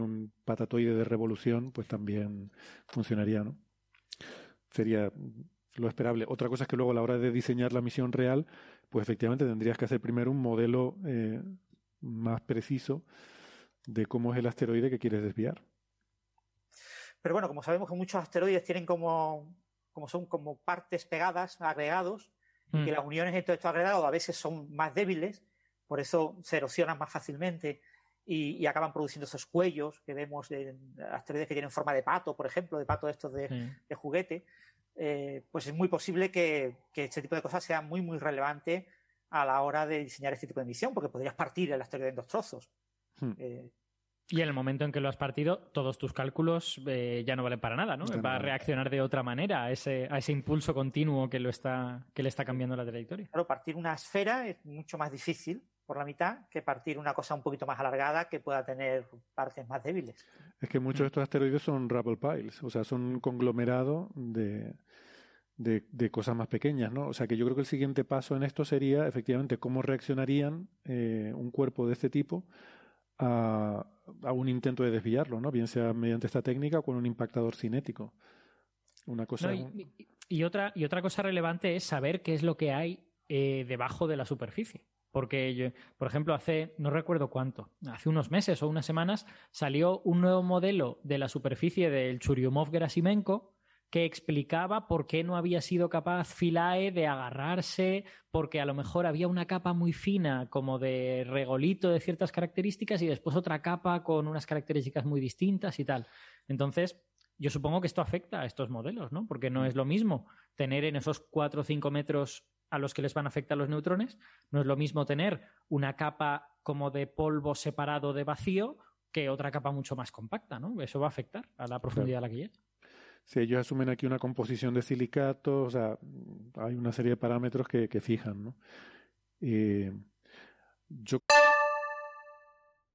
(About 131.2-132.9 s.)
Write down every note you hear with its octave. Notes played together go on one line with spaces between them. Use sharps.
D5 A5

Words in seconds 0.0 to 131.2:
un patatoide de revolución, pues también funcionaría, ¿no? Sería lo esperable. Otra cosa es que luego a la hora de diseñar la misión real, pues efectivamente tendrías que hacer primero un modelo eh, más preciso de cómo es el asteroide que quieres desviar. Pero bueno, como sabemos que muchos asteroides tienen como, como son como partes pegadas, agregados, y que Mm. las uniones entre estos agregados a veces son más débiles, por eso se erosionan más fácilmente y, y acaban produciendo esos cuellos que vemos en asteroides que tienen forma de pato, por ejemplo, de pato estos de, Sí. de juguete, eh, pues es muy posible que, que este tipo de cosas sea muy, muy relevante a la hora de diseñar este tipo de misión, porque podrías partir el asteroide en dos trozos. Hmm. Eh, Y en el momento en que lo has partido, todos tus cálculos eh, ya no valen para nada, ¿no? Va a reaccionar de otra manera a ese, a ese impulso continuo que lo está, que le está cambiando la trayectoria. Claro, partir una esfera es mucho más difícil por la mitad que partir una cosa un poquito más alargada que pueda tener partes más débiles. Es que muchos de estos asteroides son rubble piles, o sea, son un conglomerado de, de, de cosas más pequeñas, ¿no? O sea, que yo creo que el siguiente paso en esto sería, efectivamente, cómo reaccionarían eh, un cuerpo de este tipo a, a un intento de desviarlo, ¿no? Bien sea mediante esta técnica o con un impactador cinético. Una cosa... No, y, otra, y otra cosa relevante es saber qué es lo que hay eh, debajo de la superficie. Porque, yo- por ejemplo, hace, no recuerdo cuánto, hace unos meses o unas semanas salió un nuevo modelo de la superficie del Churyumov-Gerasimenko que explicaba por qué no había sido capaz Philae de agarrarse, porque a lo mejor había una capa muy fina como de regolito de ciertas características y después otra capa con unas características muy distintas y tal. Entonces, yo supongo que esto afecta a estos modelos, ¿no? Porque no es lo mismo tener en esos 4 o 5 metros a los que les van a afectar los neutrones, no es lo mismo tener una capa como de polvo separado de vacío que otra capa mucho más compacta, ¿no? Eso va a afectar a la profundidad a la que llega. Si ellos asumen aquí una composición de silicatos, o sea, hay una serie de parámetros que, que fijan, ¿no? Eh, yo